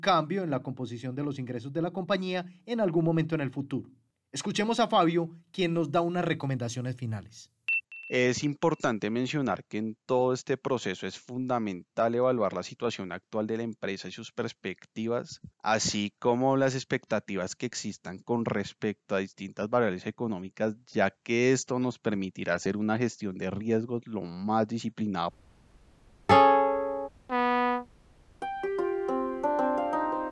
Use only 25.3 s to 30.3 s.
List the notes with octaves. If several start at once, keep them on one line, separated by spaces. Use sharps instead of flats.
C#4 G#4 A4
B3
G5
G4
F4
C4
D4
C4
F5
D#4
C5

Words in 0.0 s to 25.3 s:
cambio en la composición de los ingresos de la compañía en algún momento en el futuro. Escuchemos a Fabio, quien nos da unas recomendaciones finales. Es importante mencionar que en todo este proceso es fundamental evaluar la situación actual de la empresa y sus perspectivas, así como las expectativas que existan con respecto a distintas variables económicas, ya que esto nos permitirá hacer una gestión de riesgos lo más disciplinada